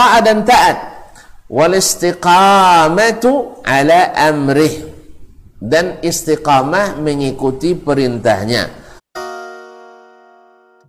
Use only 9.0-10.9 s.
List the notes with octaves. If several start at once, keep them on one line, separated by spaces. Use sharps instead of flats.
A#3 F#4 A#4 D#5 F5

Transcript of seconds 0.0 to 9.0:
dan taat. Wal istiqamatu ala amrih. Dan istiqamah mengikuti perintahnya.